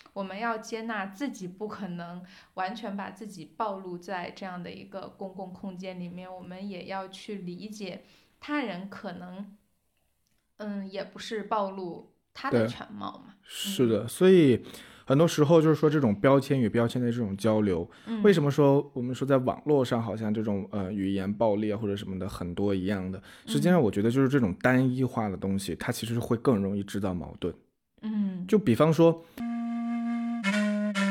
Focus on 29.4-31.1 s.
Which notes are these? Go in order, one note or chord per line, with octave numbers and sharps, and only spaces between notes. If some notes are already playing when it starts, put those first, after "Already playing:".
Already playing: A#3
G3
G#3
G3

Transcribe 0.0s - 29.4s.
我们要接纳自己不可能完全把自己暴露在这样的一个公共空间里面，我们也要去理解他人可能，嗯，也不是暴露他的全貌嘛。是的。所以很多时候就是说，这种标签与标签的这种交流，嗯，为什么说我们说在网络上好像这种呃语言暴力啊或者什么的很多一样的？实际上，我觉得就是这种单一化的东西，它其实会更容易制造矛盾。嗯就比方说，